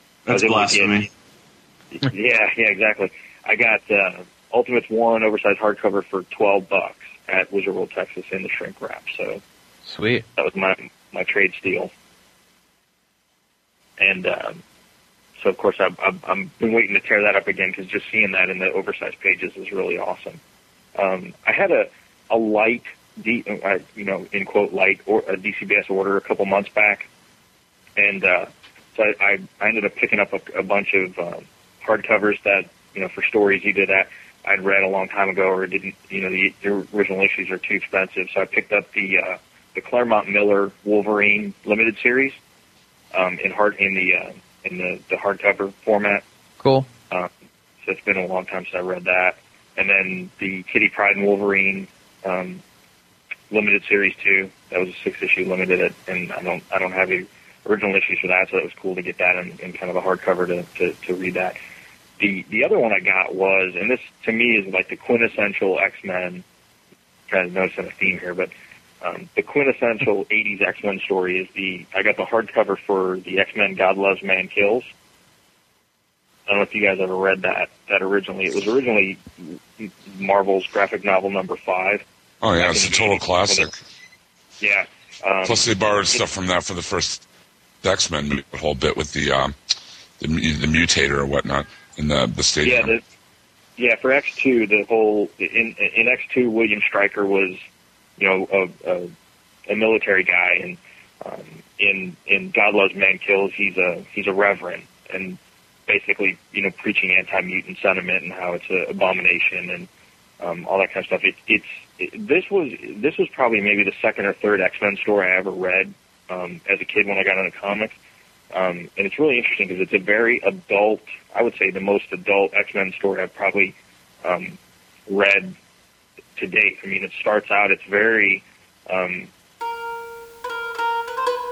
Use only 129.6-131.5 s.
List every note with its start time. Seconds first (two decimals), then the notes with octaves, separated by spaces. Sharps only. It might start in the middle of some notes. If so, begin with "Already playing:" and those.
129.61 A#4
130.44 B4
130.50 A#4
130.75 A4
130.79 A#4
131.08 B4
131.17 C5
131.27 B4